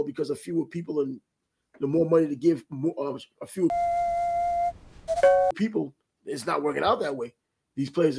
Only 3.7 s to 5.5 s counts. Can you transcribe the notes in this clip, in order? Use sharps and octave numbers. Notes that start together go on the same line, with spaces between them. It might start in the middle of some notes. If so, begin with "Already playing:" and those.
Already playing: F5
E5
F5
C#5 F#5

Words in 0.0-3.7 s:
because of fewer people and the more money to give more, uh, a few